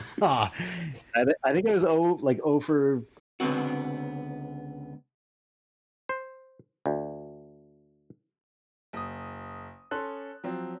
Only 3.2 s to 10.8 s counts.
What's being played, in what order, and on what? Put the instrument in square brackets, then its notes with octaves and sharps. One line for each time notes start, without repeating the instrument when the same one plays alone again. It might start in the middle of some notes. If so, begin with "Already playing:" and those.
[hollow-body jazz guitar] C#2 D3 B3 C4 F#4
[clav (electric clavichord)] C5
D2
[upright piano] F#1 D#6
C#4 A4 C6 F#6
F3 F#3 C4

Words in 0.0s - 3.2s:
I, th- I think I was oh like oh for